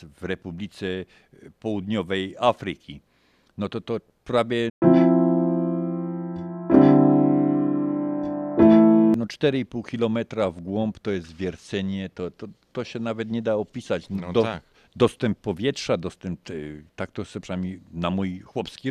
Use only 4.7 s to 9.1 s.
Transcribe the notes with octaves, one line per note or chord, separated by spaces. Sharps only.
F3 C4 E4
D3 G3 C4 E4
E3 A3 E4